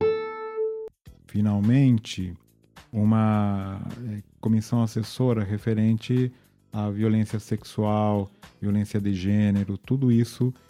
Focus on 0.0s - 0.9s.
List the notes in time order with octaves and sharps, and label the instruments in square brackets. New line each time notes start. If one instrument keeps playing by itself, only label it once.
[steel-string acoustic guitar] A4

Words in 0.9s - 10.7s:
finalmente, uma é, comissão assessora referente à violência sexual, violência de gênero, tudo isso